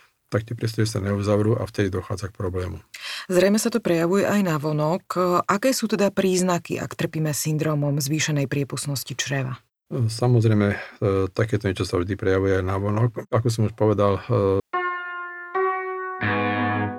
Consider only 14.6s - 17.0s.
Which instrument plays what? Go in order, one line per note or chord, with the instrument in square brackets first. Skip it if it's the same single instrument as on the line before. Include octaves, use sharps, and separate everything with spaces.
[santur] F4
F#4
[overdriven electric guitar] G#2 [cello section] G#3 B3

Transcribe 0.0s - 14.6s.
tak tie priestory sa neuzavrú a vtedy dochádza k problému. Zrejme sa to prejavuje aj na vonok. Aké sú teda príznaky, ak trpíme syndromom zvýšenej priepustnosti čreva? Samozrejme, e, takéto niečo sa vždy prejavuje aj na vonok. Ako som už povedal, e,